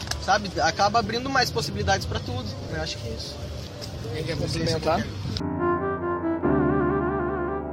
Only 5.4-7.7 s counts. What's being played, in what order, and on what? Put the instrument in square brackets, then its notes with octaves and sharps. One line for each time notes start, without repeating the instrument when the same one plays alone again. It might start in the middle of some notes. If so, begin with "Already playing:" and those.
Already playing: [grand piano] G1 F2 D3 G3 D4
[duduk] F4
G4
F4
E4
[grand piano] D2 C3 G3 D4 [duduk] F4
[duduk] G4
F4
G4
F4
G4
F4
G4
F4
G4
F4
G4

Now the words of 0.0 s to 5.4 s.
sabe? Acaba abrindo mais possibilidades para tudo. Eu acho que é isso. Complementar?